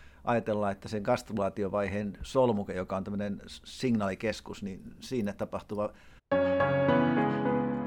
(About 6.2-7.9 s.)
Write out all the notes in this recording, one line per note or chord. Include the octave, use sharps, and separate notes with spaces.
F#2 C#4 C#5
C#3 C#4 C#5
E3 B3 B4
C#3 G#3 G#4
C#2 B3 B4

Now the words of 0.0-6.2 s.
ajatellaan, että sen gastrulaatiovaiheen solmuke, joka on tämmöinen signaalikeskus, niin siinä tapahtuva